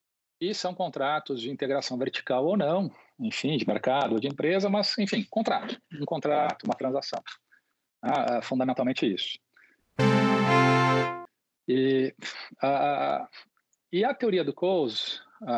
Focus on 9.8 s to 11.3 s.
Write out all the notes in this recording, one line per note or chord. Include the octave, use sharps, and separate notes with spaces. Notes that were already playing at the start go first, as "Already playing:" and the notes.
C3 G3 G#3 C4 A4
F4